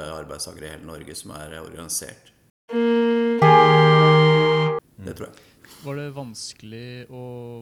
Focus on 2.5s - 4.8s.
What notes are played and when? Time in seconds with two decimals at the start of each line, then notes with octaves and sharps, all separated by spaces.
2.71 A#3
3.42 D#3 G4 G#4 A#4 G#5 C6